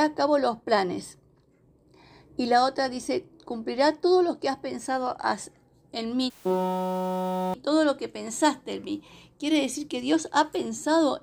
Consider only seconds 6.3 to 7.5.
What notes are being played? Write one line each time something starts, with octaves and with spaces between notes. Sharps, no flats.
F#3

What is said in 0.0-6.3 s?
a cabo los planes. Y la otra dice, cumplirá todo lo que has pensado en mí,